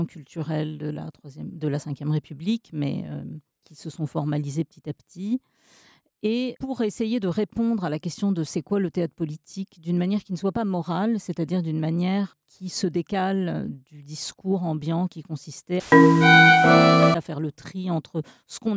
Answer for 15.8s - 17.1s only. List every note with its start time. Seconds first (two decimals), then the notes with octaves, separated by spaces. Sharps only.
15.92 E3 C#4 A#4
16.22 F#5 G5
16.64 E3 A#3 C4 D5 E5